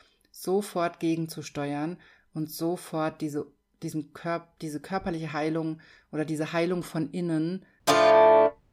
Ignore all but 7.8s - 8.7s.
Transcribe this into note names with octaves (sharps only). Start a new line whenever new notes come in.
A2 F3 A3 D4 F4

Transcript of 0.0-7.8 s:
sofort gegenzusteuern und sofort diese, diesen Körper, diese körperliche Heilung oder diese Heilung von innen